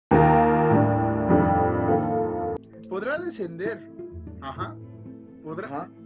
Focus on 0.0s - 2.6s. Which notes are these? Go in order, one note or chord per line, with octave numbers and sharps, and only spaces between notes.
D#2 D#3 A#3 F4 A#4
A2 G3 D4
F2 D#3 G3 D4 A4
D#3 A#3 F4 A4